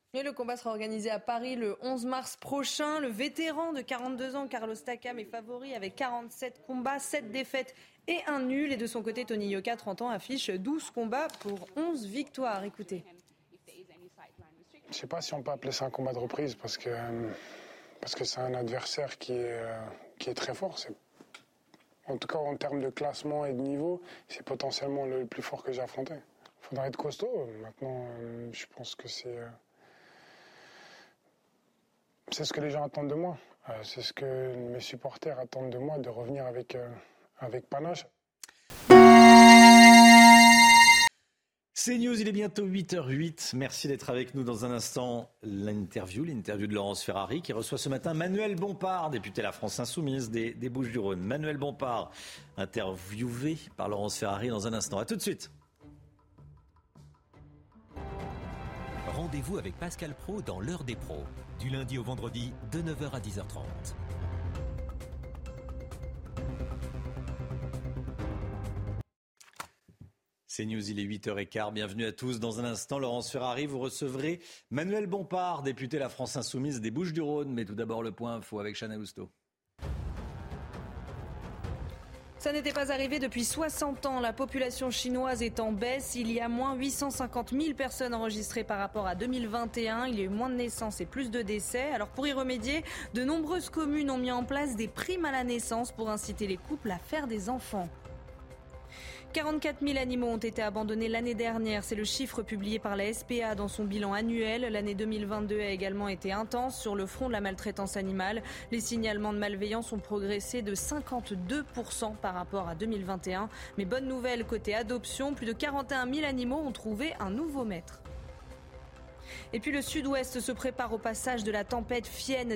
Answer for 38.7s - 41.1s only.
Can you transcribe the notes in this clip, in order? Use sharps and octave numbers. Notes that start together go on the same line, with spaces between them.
A#3 F#4 A#5 C7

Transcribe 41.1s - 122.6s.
C'est News, il est bientôt 8h08. Merci d'être avec nous dans un instant. L'interview, l'interview de Laurence Ferrari qui reçoit ce matin Manuel Bompard, député de la France Insoumise des, des Bouches-du-Rhône. Manuel Bompard, interviewé par Laurence Ferrari dans un instant. A tout de suite. Rendez-vous avec Pascal Pro dans l'heure des pros, du lundi au vendredi de 9h à 10h30. C'est News, il est 8h15. Bienvenue à tous. Dans un instant, Laurence Ferrari, vous recevrez Manuel Bompard, député de la France Insoumise des Bouches-du-Rhône. Mais tout d'abord, le point info avec Chana Lousteau. Ça n'était pas arrivé depuis 60 ans. La population chinoise est en baisse. Il y a moins 850 000 personnes enregistrées par rapport à 2021. Il y a eu moins de naissances et plus de décès. Alors pour y remédier, de nombreuses communes ont mis en place des primes à la naissance pour inciter les couples à faire des enfants. 44 000 animaux ont été abandonnés l'année dernière. C'est le chiffre publié par la SPA dans son bilan annuel. L'année 2022 a également été intense sur le front de la maltraitance animale. Les signalements de malveillance ont progressé de 52% par rapport à 2021. Mais bonne nouvelle côté adoption, plus de 41 000 animaux ont trouvé un nouveau maître. Et puis le sud-ouest se prépare au passage de la tempête Fienne.